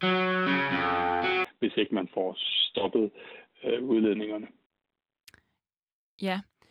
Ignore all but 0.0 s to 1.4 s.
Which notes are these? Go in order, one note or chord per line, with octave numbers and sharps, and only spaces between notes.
F#3
C#3
F2
F#3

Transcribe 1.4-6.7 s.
hvis ikke man får stoppet øh, udledningerne. Ja,